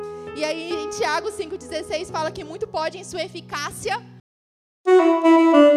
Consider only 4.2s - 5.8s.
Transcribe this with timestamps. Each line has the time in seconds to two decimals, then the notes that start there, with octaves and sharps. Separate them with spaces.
4.87 F#4
5.00 E4
5.24 E4
5.37 E4
5.53 D4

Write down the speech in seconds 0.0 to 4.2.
E aí em Tiago 5,16 fala que muito pode em sua eficácia